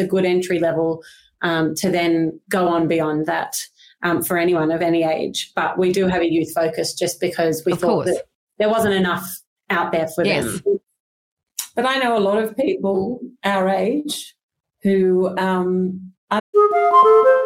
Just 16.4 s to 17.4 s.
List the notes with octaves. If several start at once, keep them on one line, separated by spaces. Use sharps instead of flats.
G#4
F5
C6
A4
C5